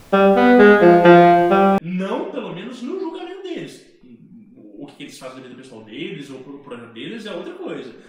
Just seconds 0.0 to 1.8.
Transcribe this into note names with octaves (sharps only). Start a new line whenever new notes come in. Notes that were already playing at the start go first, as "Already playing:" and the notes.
G3
B3
G#3
F3
F3
G3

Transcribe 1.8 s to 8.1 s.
Não, pelo menos, no julgamento deles. Que eles fazem na vida pessoal deles ou o projeto deles é outra coisa.